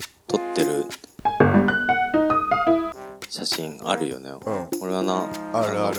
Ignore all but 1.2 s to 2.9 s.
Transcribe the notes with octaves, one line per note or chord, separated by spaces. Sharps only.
G#5
G1
G3
F#6
F#5
D#4
D#6
F5
E4